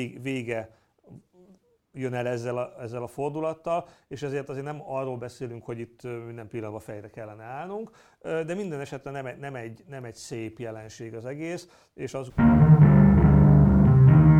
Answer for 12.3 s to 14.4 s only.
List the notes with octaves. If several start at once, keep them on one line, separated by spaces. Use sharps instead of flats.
D2 A#3
D3 D#3
D2 G3
D2
F3
D3 G3
D2
D2
C3
D2 D#3